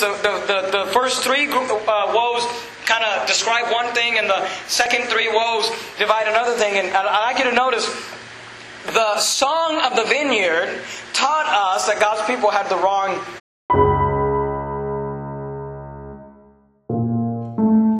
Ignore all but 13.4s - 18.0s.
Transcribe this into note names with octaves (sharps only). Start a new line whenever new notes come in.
C#2 B5
A#2
A3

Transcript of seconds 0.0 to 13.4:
The, the, the, the first three uh, woes kind of describe one thing, and the second three woes divide another thing. And I'd like you to notice the song of the vineyard taught us that God's people had the wrong